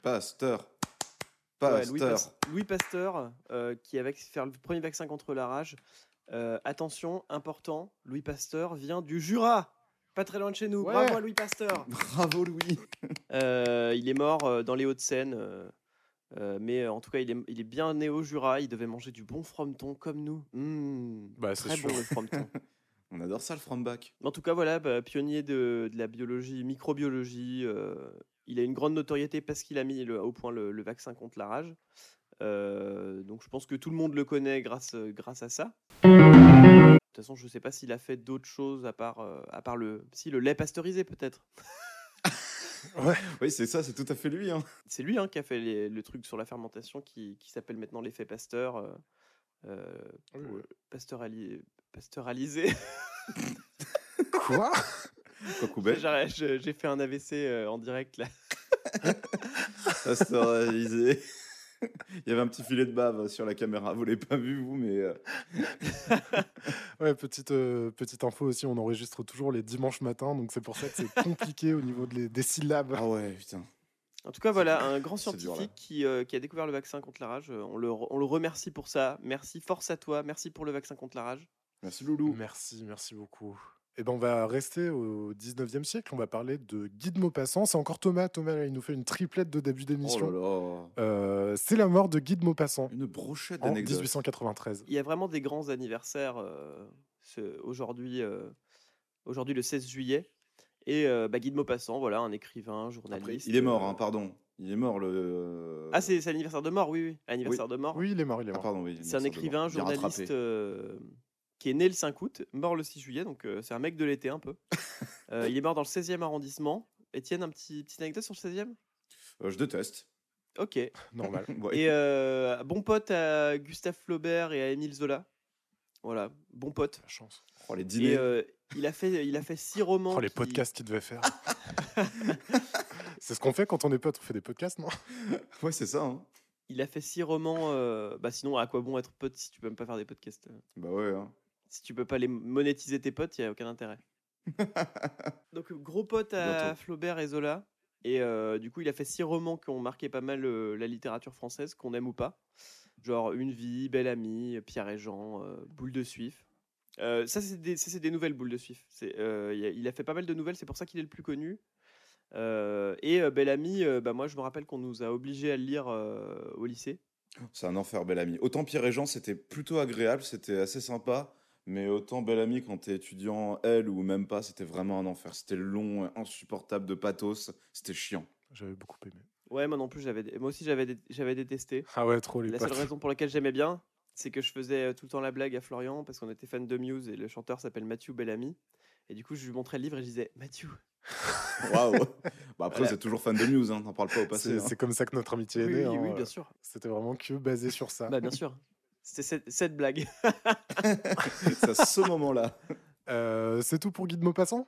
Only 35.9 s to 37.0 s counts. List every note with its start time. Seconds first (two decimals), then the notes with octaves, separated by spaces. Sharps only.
36.04 F#3
36.19 D#3
36.33 E2 C4
36.49 C3
36.64 F#3
36.78 D#3